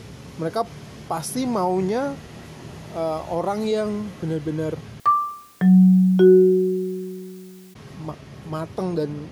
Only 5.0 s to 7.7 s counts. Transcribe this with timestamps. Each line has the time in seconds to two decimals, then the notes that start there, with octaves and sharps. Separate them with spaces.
5.06 D6
5.61 F#3
6.19 F#4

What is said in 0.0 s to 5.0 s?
mereka pasti maunya eh, orang yang benar-benar